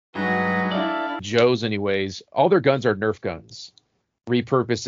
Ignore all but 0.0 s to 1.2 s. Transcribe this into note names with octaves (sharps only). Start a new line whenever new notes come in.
G2 F#3 G#3 D#4 F#4 B4 A#5
D4 E4 A4 D5 F5